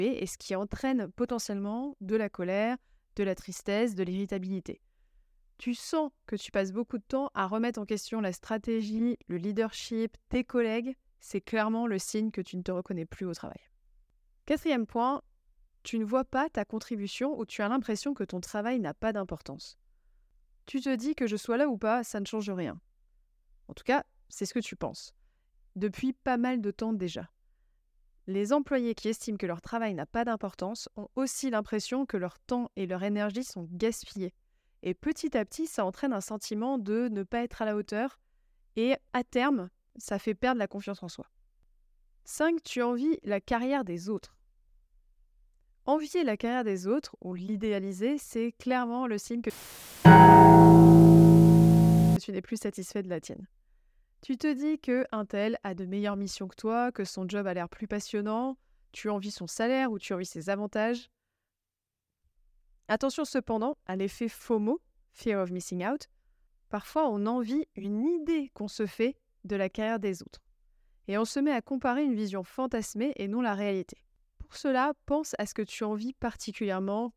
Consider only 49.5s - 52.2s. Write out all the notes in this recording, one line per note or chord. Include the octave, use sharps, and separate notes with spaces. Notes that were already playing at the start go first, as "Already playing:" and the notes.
A1 E3 G3 G#4 F#5 A#5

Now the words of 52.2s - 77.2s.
tu n'es plus satisfait de la tienne. Tu te dis que un tel a de meilleures missions que toi, que son job a l'air plus passionnant, tu envies son salaire ou tu envies ses avantages. Attention cependant à l'effet FOMO, Fear of Missing Out. Parfois, on envie une idée qu'on se fait de la carrière des autres et on se met à comparer une vision fantasmée et non la réalité. Pour cela, pense à ce que tu envies particulièrement